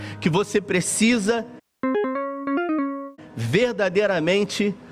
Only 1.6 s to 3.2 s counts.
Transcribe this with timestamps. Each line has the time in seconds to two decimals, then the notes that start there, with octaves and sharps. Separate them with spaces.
1.83 C4
1.95 G#4
2.04 C4
2.15 C#4
2.47 C#4
2.57 F4
2.69 D#4
2.78 C#4